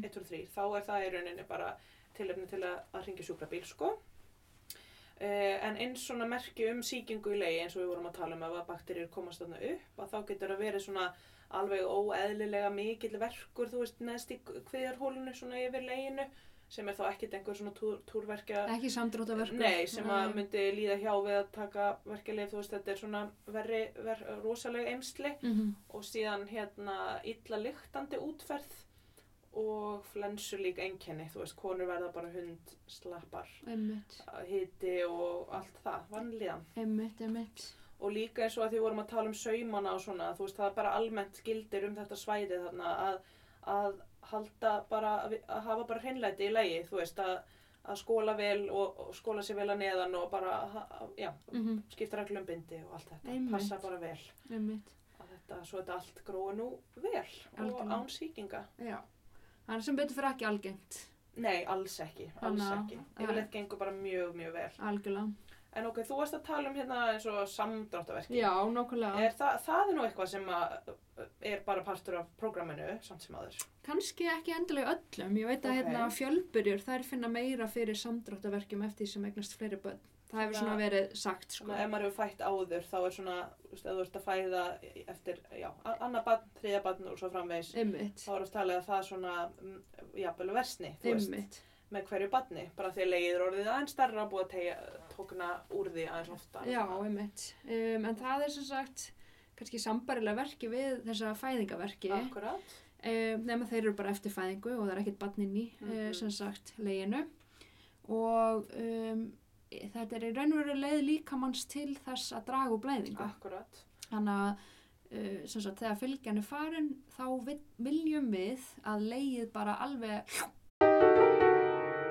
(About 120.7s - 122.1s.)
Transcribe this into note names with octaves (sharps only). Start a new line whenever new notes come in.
D#4 G4
F#4 A4
A4
G4 A#4
F#4 A4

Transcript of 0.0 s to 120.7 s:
1, 2, 3, þá er það í rauninni bara tilefni til að, að ringja sjúkrabíl sko en eins svona merki um sýkingu í legi eins og við vorum að tala um ef að bakterjur komast þarna upp að þá getur það verið svona alveg óeðlilega mikill verkur þú veist neðst í kviðarhólinu svona yfir leginu sem er þá ekkit einhver svona túr, túrverkja Ekki samdróttaverkur. Nei, sem að myndi líða hjá við að taka verkjalið, þú veist, þetta er svona verri, ver, rosalega eimsli Mm og síðan hérna illa lyktandi útferð og flensu líka einkenni, þú veist, konur verða bara hund, slappar, hiti og allt það, vanlíðan. einmitt, einmitt. Og líka eins og að því vorum að tala um saumana og svona, þú veist, það er bara almennt gildir um þetta svæði þarna að, að halda bara, að hafa bara hreinlæti í lagi, þú veist, að, að skóla vel og, og skóla sér vel að neðan og bara, ha- já, Mm skipta reglum bindi og allt þetta, Einmitt. passa bara vel Einmitt, að þetta, svo þetta allt grói nú vel og Algjörlega. án sýkinga. já. Það er sem betur fyrir ekki algengt, Nei, alls ekki, alls Þannig að- ekki. Yfirleitt gengur bara mjög, mjög vel. algjörlega. En ok, þú varst að tala um hérna eins og samdráttaverki. Já, nokkulega. Er það, það er nú eitthvað sem að, er bara partur af prógraminu, samt sem aður. Kannski ekki endilega öllum. Ég veit að Ok. hérna fjölbyrjur, þær finna meira fyrir samdráttaverkjum eftir því sem eignast fleiri börn. Það hefur svona verið sagt, sko. Ef maður hefur fætt áður, þá er svona, ef þú ert að fæða eftir, já, a- annað barn, þriðja barn og svo framvegis, Einmitt, þá er oft talið að það er svona, mm, jafnvel versni, veist, með hverju badni, bara því að leiðir orðið aðeins starra búið að tegja, tókna úr því aðeins ofta. Já, einmitt. Um, en það er sem sagt kannski sambarilega verki við þessa fæðingaverki. Akkurat. Um, nema þeir eru bara eftir fæðingu og það er ekkert barn inn í, mm Mhm. sem sagt, leginu. Og um, þetta er í raun og veru leið líkamanns til þess að draga úr blæðingu. Akkurat. Þannig að uh, sem sagt, þegar fylgjan er farin þá vil, viljum við að leið bara alveg